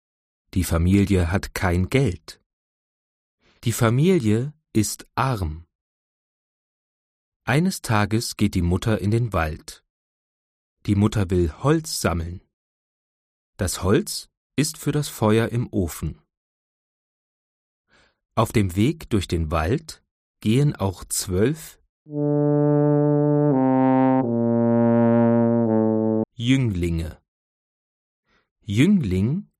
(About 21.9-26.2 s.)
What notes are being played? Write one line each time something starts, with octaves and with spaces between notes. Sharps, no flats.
D3
C3
A#2
A2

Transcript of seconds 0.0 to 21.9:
Die Familie hat kein Geld. Die Familie ist arm. Eines Tages geht die Mutter in den Wald. Die Mutter will Holz sammeln. Das Holz ist für das Feuer im Ofen. Auf dem Weg durch den Wald gehen auch zwölf